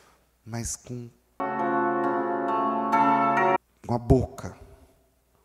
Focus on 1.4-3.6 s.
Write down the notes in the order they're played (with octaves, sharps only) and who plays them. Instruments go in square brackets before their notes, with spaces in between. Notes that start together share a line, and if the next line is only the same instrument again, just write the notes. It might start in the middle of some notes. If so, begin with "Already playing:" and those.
Already playing: [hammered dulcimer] C#3 A3 F#4 A4
F3
C#3
A3
C#3 A4
F#3 A#4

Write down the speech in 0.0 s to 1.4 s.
mas com,